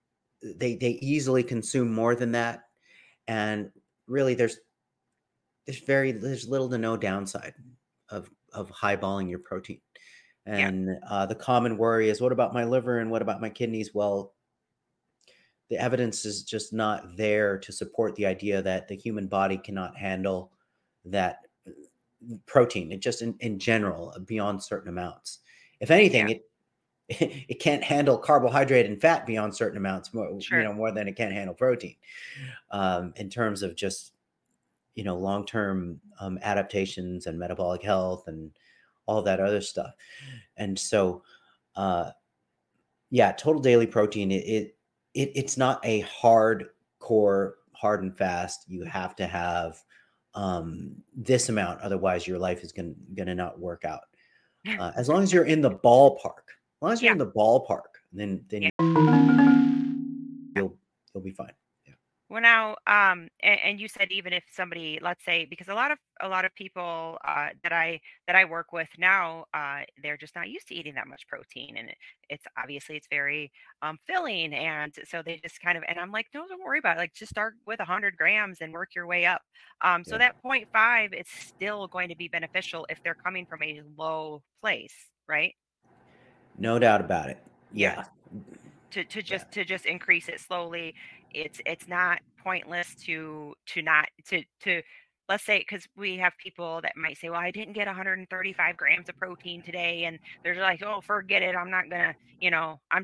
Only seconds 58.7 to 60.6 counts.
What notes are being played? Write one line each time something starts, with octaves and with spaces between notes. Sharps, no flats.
E3 E4
D#3 D#4
B3
C#4
B3
C#4
B3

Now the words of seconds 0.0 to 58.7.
they they easily consume more than that, and really, there's there's very there's little to no downside of of highballing your protein. And uh, the common worry is, what about my liver and what about my kidneys? Well, the evidence is just not there to support the idea that the human body cannot handle that uh, protein. It just in, in general uh, beyond certain amounts. If anything, it it can't handle carbohydrate and fat beyond certain amounts more Sure. you know more than it can handle protein um, in terms of just you know long-term um, adaptations and metabolic health and all that other stuff and so uh yeah total daily protein it, it, it it's not a hard core hard and fast you have to have um this amount otherwise your life is gonna gonna not work out uh, as long as you're in the ballpark as long as you're Yeah. in the ballpark then then Yeah.